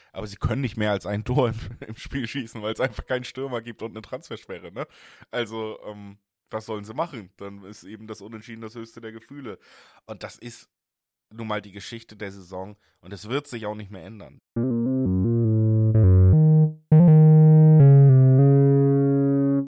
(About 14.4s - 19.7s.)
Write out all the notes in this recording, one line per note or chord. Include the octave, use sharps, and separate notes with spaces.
A#2
C3
A#2
C3
F#2
A#2
A2
A2
F#2
D#3
D#3
F3
D#3
C#3
C3
C#3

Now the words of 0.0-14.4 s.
Aber sie können nicht mehr als ein Tor im, im Spiel schießen, weil es einfach keinen Stürmer gibt und eine Transfersperre, ne? Also, ähm, was sollen sie machen? Dann ist eben das Unentschieden das höchste der Gefühle. Und das ist nun mal die Geschichte der Saison und es wird sich auch nicht mehr ändern.